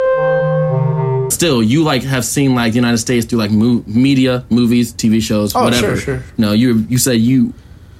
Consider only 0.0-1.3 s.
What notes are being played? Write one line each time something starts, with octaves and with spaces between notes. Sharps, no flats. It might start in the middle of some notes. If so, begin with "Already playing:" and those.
Already playing: C5
D#3
D#3
C3
C3